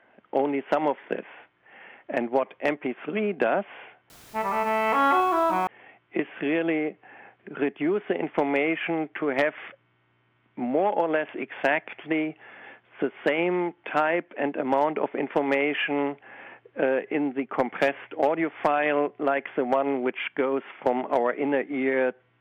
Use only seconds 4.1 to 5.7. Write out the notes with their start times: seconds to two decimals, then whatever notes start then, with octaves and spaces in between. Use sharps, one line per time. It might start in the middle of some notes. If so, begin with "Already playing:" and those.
4.35 A3
4.44 G3
4.52 A3
4.64 A3
4.93 C#4
5.12 F#4
5.32 E4
5.51 F#3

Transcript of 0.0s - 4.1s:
only some of this. And what MP3 does